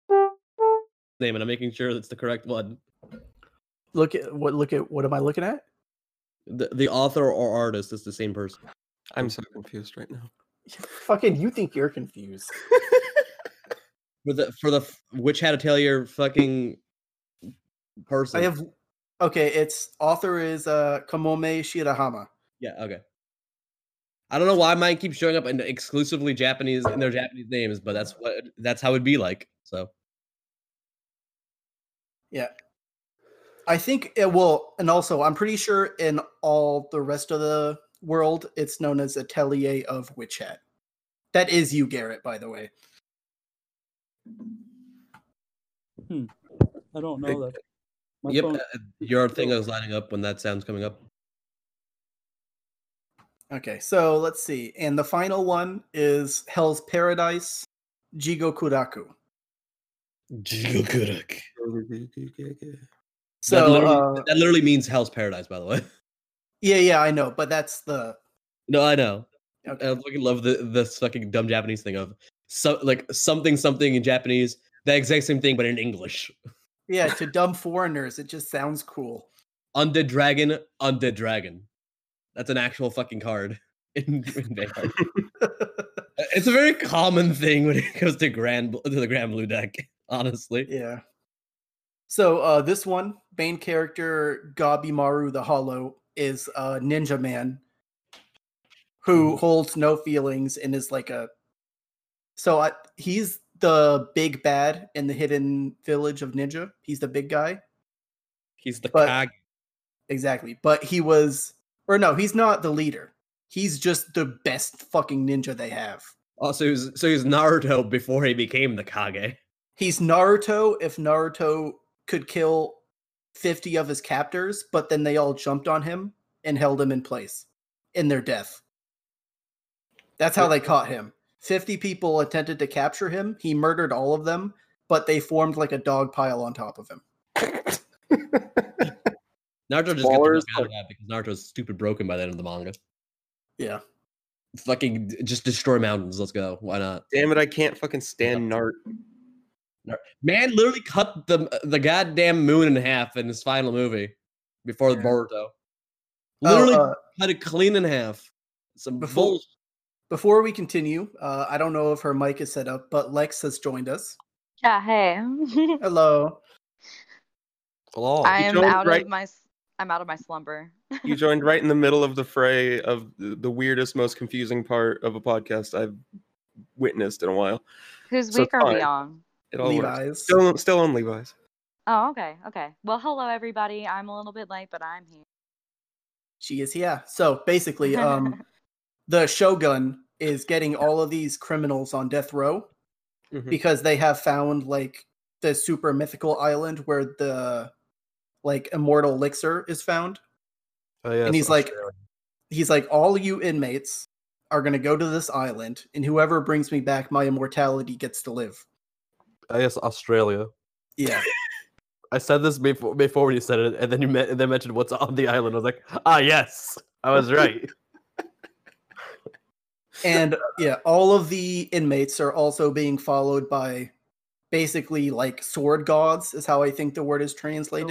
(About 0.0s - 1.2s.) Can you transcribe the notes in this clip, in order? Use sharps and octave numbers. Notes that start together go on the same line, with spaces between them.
G4
A4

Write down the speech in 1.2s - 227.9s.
name, and I'm making sure that's the correct one. look at what look at what am I looking at? The, the author or artist is the same person. I'm so confused right now. Fucking you think you're confused. For the for the f- Witch Hat Atelier fucking person. I have okay, it's author is uh Kamome Shirahama. Yeah, okay. I don't know why mine keeps showing up in exclusively Japanese in their Japanese names, but that's what that's how it'd be like. So Yeah. I think it will and also I'm pretty sure in all the rest of the world it's known as Atelier of Witch Hat. That is you, Garrett, by the way. Hmm. I don't know that. My yep, phone- uh, your thing is lining up when that sound's coming up. Okay, so let's see. And the final one is Hell's Paradise, Jigokuraku. So that, literally, uh, that literally means Hell's Paradise, by the way. yeah, yeah, I know, but that's the No, I know. Okay. I fucking love the this fucking dumb Japanese thing of so like something something in Japanese, the exact same thing but in English. yeah, to dumb foreigners, it just sounds cool. Undead Dragon, Undead Dragon. That's an actual fucking card in, in Vanguard. it's a very common thing when it goes to Grand to the Grand Blue deck. Honestly, Yeah. So uh this one main character Gabimaru the Hollow is a ninja man who holds no feelings and is like a so I, he's the big bad in the hidden village of ninja. He's the big guy. he's the But- Kage. Exactly. But he was or no, he's not the leader. He's just the best fucking ninja they have. Oh, so he's so he's Naruto before he became the Kage. He's Naruto if Naruto could kill 50 of his captors, but then they all jumped on him and held him in place in their death. That's how they caught him. 50 people attempted to capture him. He murdered all of them, but they formed like a dog pile on top of him. Naruto just got the Ballers, fuck out of that because Naruto's stupid broken by the end of the manga. Yeah. Fucking just destroy mountains. Let's go. Why not? Damn it, I can't fucking stand Nart. Man literally cut the the goddamn moon in half in his final movie before Yeah. Boruto. Oh, Literally uh, cut it clean in half. Some Before- bull. before we continue, uh, I don't know if her mic is set up, but Lexx has joined us. Yeah, hey. Hello. Hello. I am out right- of my s- I'm out of my slumber. You joined right in the middle of the fray of the the weirdest, most confusing part of a podcast I've witnessed in a while. Whose So week are we on? It all works. Levi's. Still, still on Levi's. Oh, okay, okay. Well, hello everybody. I'm a little bit late, but I'm here. She is here. So basically, um, the Shogun is getting all of these criminals on death row Mhm. because they have found like the super mythical island where the like immortal elixir is found. Oh, yeah, and he's like- Australia. He's like, all you inmates are gonna go to this island, and whoever brings me back my immortality gets to live. I guess Australia. Yeah. I said this before before you said it, and then you met, and then mentioned what's on the island. I was like, ah, yes, I was right. and yeah, all of the inmates are also being followed by basically like sword gods, is how I think the word is translated.